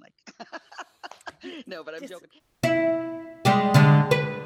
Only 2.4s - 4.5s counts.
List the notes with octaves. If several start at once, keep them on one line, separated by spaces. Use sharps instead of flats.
E4
G3 G#3 G4
D3 G3 G#3
B4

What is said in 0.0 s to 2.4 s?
Like, no, but I'm joking.